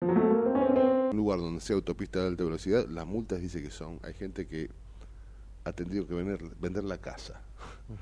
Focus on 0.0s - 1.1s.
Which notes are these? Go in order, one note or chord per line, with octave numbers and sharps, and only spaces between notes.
F3
F#3
A3
A#3
C4
C#4
C4
C#4
C4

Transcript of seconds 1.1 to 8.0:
un lugar donde sea autopista de alta velocidad, las multas dice que son, hay gente que ha tenido que vender, vender la casa